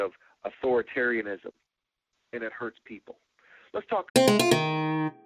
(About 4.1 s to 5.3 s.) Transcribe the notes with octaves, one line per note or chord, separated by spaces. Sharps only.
C4
G#3
F4
D#3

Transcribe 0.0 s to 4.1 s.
of authoritarianism, and it hurts people. Let's talk